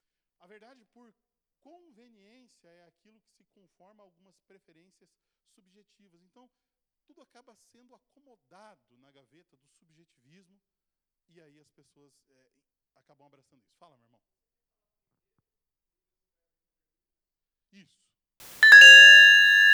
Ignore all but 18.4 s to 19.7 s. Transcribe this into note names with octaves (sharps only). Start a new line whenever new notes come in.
A6
G#6
F7